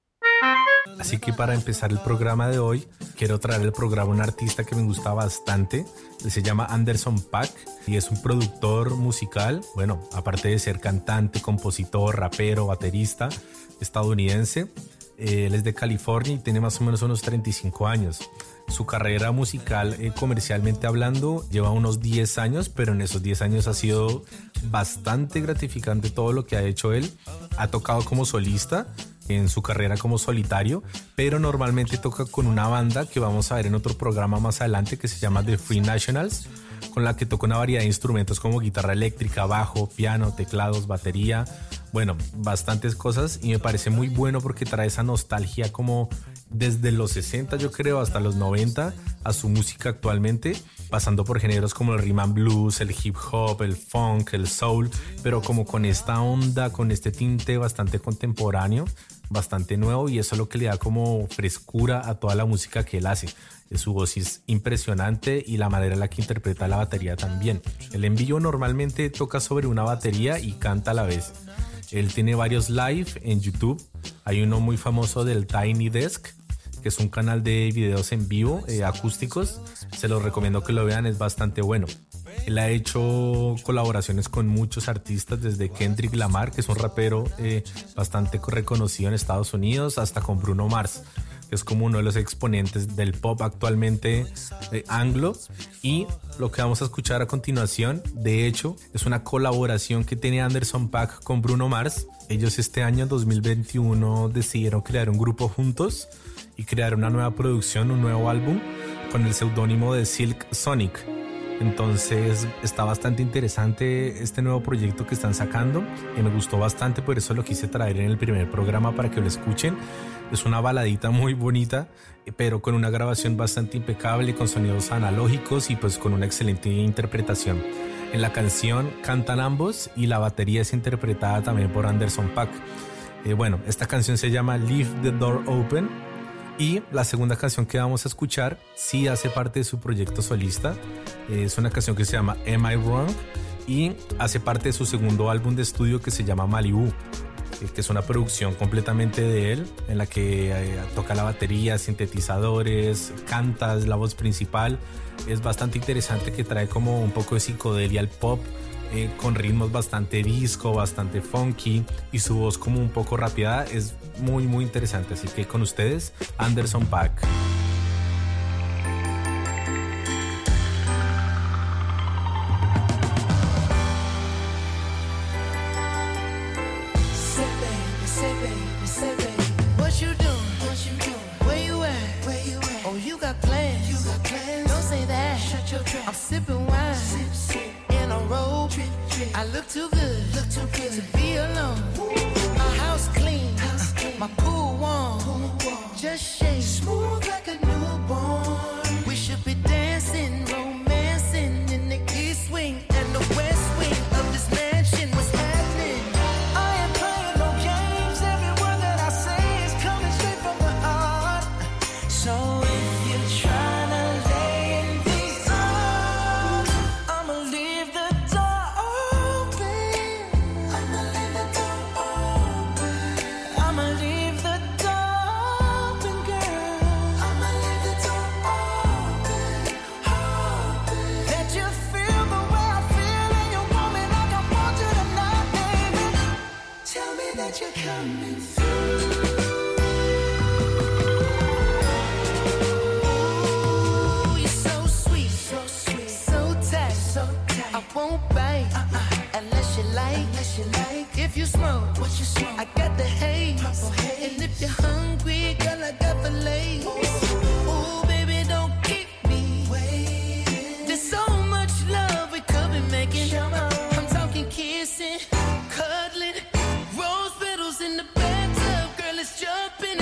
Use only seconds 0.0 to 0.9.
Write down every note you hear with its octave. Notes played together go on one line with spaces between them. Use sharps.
A#4
C4
C6
C#5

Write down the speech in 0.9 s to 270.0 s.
Así que para empezar el programa de hoy, quiero traer el programa a un artista que me gusta bastante. Se llama Anderson Pack y es un productor musical. Bueno, aparte de ser cantante, compositor, rapero, baterista estadounidense. Eh, él es de California y tiene más o menos unos 35 años. Su carrera musical, eh, comercialmente hablando, lleva unos 10 años, pero en esos 10 años ha sido bastante gratificante todo lo que ha hecho él. Ha tocado como solista, en su carrera como solitario, pero normalmente toca con una banda que vamos a ver en otro programa más adelante que se llama The Free Nationals, con la que toca una variedad de instrumentos como guitarra eléctrica, bajo, piano, teclados, batería, bueno, bastantes cosas. Y me parece muy bueno porque trae esa nostalgia como desde los 60 yo creo hasta los 90 a su música actualmente, pasando por géneros como el rhythm and blues, el hip hop, el funk, el soul, pero como con esta onda, con este tinte bastante contemporáneo, bastante nuevo y eso es lo que le da como frescura a toda la música que él hace. Su voz es impresionante y la manera en la que interpreta la batería también. El envío normalmente toca sobre una batería y canta a la vez. Él tiene varios live en YouTube. Hay uno muy famoso del Tiny Desk, que es un canal de videos en vivo eh, acústicos. Se los recomiendo que lo vean, es bastante bueno. Él ha hecho colaboraciones con muchos artistas, desde Kendrick Lamar, que es un rapero eh, bastante reconocido en Estados Unidos, hasta con Bruno Mars, que es como uno de los exponentes del pop actualmente eh, anglo. Y lo que vamos a escuchar a continuación, de hecho, es una colaboración que tiene Anderson Pack con Bruno Mars. Ellos este año 2021 decidieron crear un grupo juntos y crear una nueva producción, un nuevo álbum con el seudónimo de Silk Sonic. Entonces está bastante interesante este nuevo proyecto que están sacando y me gustó bastante, por eso lo quise traer en el primer programa para que lo escuchen. Es una baladita muy bonita, pero con una grabación bastante impecable, con sonidos analógicos y pues con una excelente interpretación. En la canción cantan ambos y la batería es interpretada también por Anderson Pack. Eh, bueno, esta canción se llama Leave the Door Open y la segunda canción que vamos a escuchar sí hace parte de su proyecto solista. Es una canción que se llama Am I Wrong y hace parte de su segundo álbum de estudio que se llama Malibu, eh, que es una producción completamente de él, en la que eh, toca la batería, sintetizadores, canta, es la voz principal. Es bastante interesante que trae como un poco de psicodelia al pop, eh, con ritmos bastante disco, bastante funky y su voz como un poco rapeada. Es muy, muy interesante. Así que con ustedes, Anderson Pack. let's jump in.